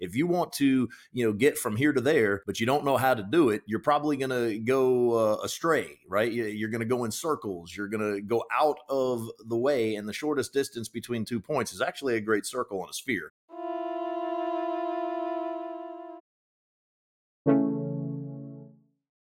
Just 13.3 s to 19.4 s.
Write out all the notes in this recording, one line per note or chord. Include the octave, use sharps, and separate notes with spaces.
E4 F4
C#3 E3 A3 C#4